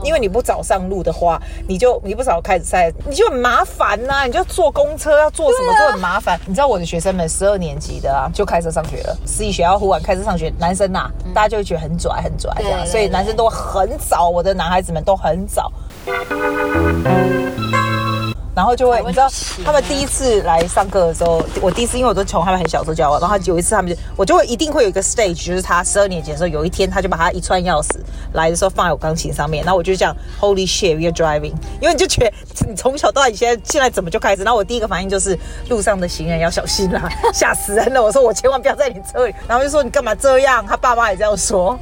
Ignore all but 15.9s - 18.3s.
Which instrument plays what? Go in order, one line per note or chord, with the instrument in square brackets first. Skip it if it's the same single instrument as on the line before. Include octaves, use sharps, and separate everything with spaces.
[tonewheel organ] G4 B4 F5
D4 G#4 B4
[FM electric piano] E2
[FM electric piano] C3 F#3 [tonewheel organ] C5
[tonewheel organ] A2 E6
[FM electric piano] C5 C#5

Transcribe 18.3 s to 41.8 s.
然后就会，你知道，他们第一次来上课的时候，我第一次因为我都从他们很小时候教我，然后有一次他们就，我就会一定会有一个 stage，就是他十二年级的时候，有一天他就把他一串钥匙 来的时候放在我钢琴上面，然后我就这样 Holy shit，you're driving， 因为你就觉得 你从小到大你现在现在怎么就开始，然后我第一个反应就是路上的行人要小心啦，吓死人了，我说我千万不要在你车里，然后就说你干嘛这样，他爸妈也这样说。